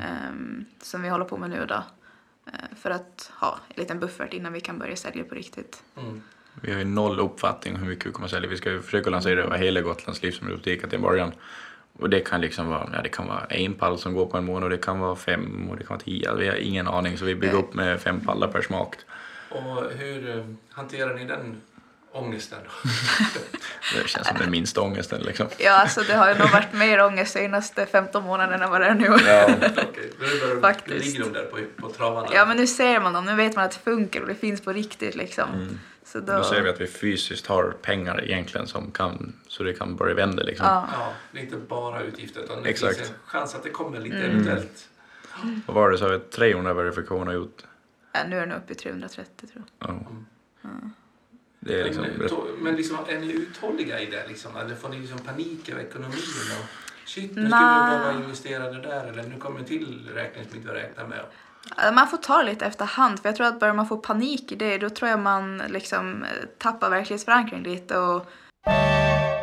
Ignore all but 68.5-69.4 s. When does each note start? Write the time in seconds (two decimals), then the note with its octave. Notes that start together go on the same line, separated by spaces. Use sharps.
68.67 D2 G3 G4 C#5 D#5 E5 A5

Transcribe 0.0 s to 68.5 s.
ehm, som vi håller på med nu då. Eh, för att ha en liten buffert innan vi kan börja sälja på riktigt. Mm. Vi har ju noll uppfattning om hur mycket vi kommer att sälja. Vi ska ju försöka lansera över hela Gotlands livsmedelsbutik till en början. Och det kan liksom vara, ja det kan vara en pall som går på en månad och det kan vara fem och det kan vara tio. Vi har ingen aning så vi bygger Nej. upp med fem pallar per smak. Och hur eh, hanterar ni den ångesten? Det känns som den minsta ångesten liksom. Ja, alltså det har ju nog varit mer ångest de senaste 15 månaderna än vad det är nu. Ja. Det bara- Faktiskt. ligger de där på, på travarna? Ja, men nu ser man dem. Nu vet man att det funkar och det finns på riktigt liksom. Så då... Då ser vi att vi fysiskt har pengar egentligen som kan, så det kan börja vända liksom. Ja. Ja, det är inte bara utgifter utan det Exakt. finns en chans att det kommer lite Mm. eventuellt. Vad var det, så har vi 300 verifikationer gjort. Ja, nu är den uppe i 330 tror jag. Ja. Det är liksom, men, to- men liksom, är ni uthålliga i det? Liksom? Eller får ni liksom panik över ekonomin? Och, shit, nu skulle vi behöva investera det där. Eller nu kommer en till räkning som inte vi räknar med. Man får ta lite efterhand, för jag tror att börjar man få panik i det, då tror jag man liksom eh, tappar verklighetsförankring lite och